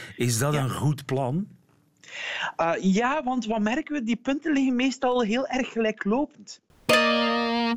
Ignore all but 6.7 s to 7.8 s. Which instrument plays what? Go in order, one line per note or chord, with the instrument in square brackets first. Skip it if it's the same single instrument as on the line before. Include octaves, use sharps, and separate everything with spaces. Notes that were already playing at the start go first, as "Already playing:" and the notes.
[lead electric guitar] A#3 [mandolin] D5 D#5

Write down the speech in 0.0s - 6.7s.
Is dat een goed plan? Uh, ja, want wat merken we? Die punten liggen meestal heel erg gelijklopend.